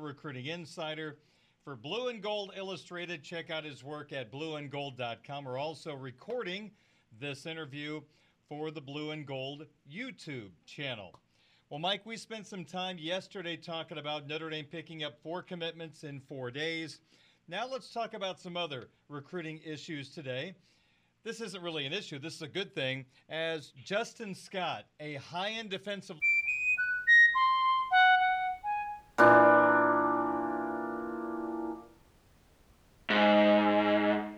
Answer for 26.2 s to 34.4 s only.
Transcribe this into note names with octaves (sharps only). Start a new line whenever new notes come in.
D7
D#7
F#6
A#6
C6
F#5
F#5
G#5
A#2 E3 D4
G#2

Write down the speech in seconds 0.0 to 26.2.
recruiting insider. For Blue and Gold Illustrated, check out his work at blueandgold.com. We're also recording this interview for the Blue and Gold YouTube channel. Well, Mike, we spent some time yesterday talking about Notre Dame picking up four commitments in four days. Now let's talk about some other recruiting issues today. This isn't really an issue. This is a good thing, as Justin Scott, a high end defensive